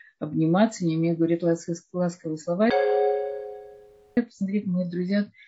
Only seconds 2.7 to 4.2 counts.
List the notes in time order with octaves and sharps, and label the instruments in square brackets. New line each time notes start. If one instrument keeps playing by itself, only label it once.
[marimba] G#4 C5 C#5 F#5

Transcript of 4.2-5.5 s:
И посмотреть, мои друзья